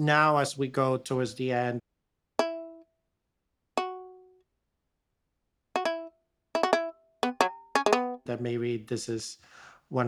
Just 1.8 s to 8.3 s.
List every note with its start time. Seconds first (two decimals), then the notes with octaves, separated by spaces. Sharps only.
2.39 E4
3.77 F#4
5.76 F#4
5.85 E4
6.55 E4
6.63 F#4
6.73 E4
7.23 B3
7.41 F#3
7.75 C#4
7.86 G#3
7.93 B3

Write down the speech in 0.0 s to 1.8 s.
now as we go towards the end,